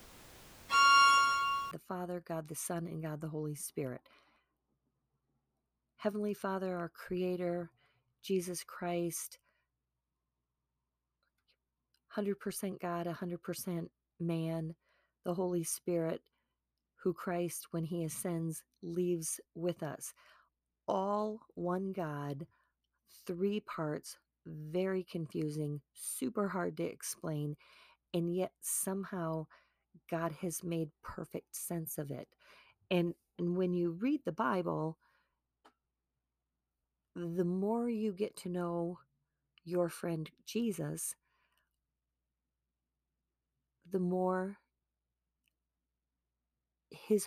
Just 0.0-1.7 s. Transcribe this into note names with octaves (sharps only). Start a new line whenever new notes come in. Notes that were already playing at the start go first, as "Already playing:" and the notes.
C#6 F6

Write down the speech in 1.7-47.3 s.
the Father, God the Son, and God the Holy Spirit. Heavenly Father, our Creator, Jesus Christ, 100% God, 100% man, the Holy Spirit, who Christ, when he ascends, leaves with us. All one God, three parts, very confusing, super hard to explain, and yet somehow God has made perfect sense of it. And, and when you read the Bible, the more you get to know your friend Jesus, the more his